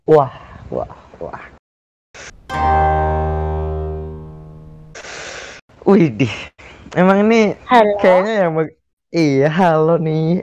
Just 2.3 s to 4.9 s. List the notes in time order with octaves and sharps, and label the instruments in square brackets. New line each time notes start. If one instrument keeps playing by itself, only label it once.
[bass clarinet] D#2 [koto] D#3 C5 [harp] G5 D6